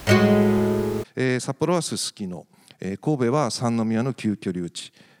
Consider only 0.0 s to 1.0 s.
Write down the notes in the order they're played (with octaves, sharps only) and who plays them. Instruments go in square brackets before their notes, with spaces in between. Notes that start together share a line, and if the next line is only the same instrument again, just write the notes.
[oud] A2 G#3 F#4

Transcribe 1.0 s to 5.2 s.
札幌はすすきのえ神戸は三宮の旧居留地